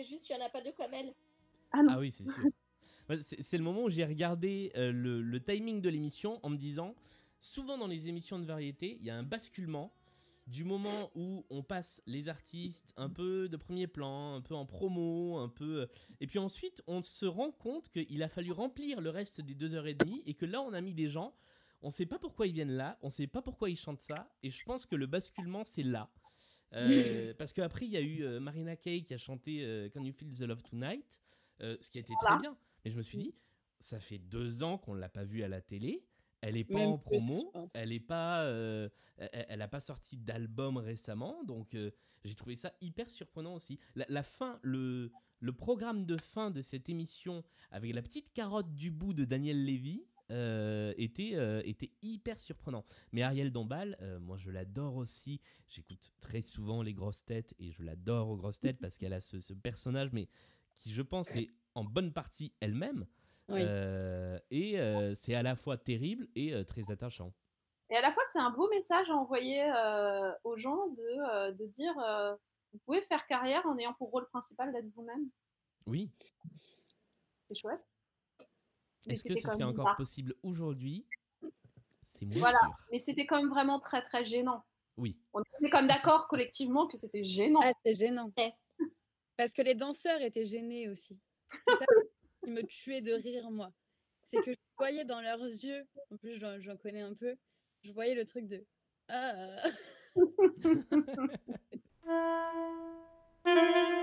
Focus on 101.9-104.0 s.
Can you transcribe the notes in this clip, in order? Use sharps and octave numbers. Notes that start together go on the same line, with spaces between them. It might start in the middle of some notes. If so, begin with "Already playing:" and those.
E4
F4
E4
F4